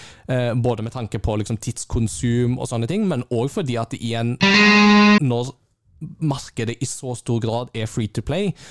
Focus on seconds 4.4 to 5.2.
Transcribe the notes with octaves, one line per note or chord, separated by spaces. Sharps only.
G3
G#3